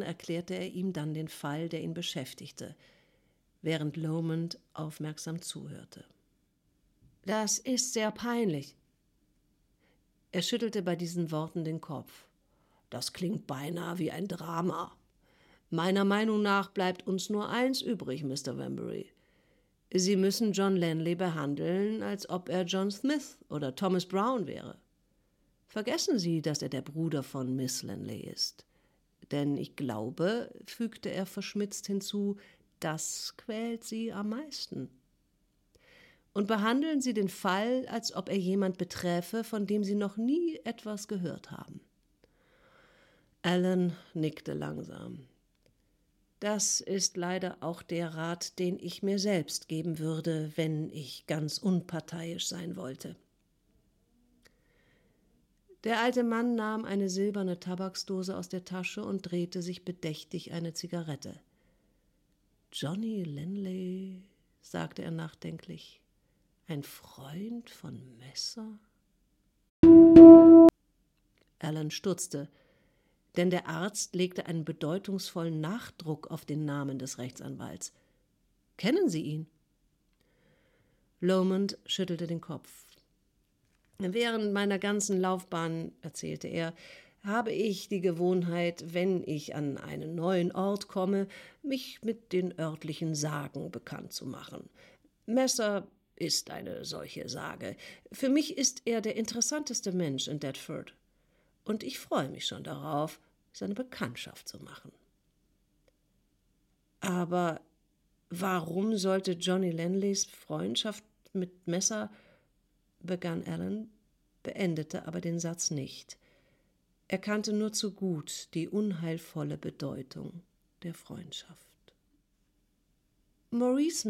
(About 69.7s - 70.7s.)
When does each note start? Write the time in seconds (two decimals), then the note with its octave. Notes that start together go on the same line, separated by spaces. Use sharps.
69.83 E4
70.16 E4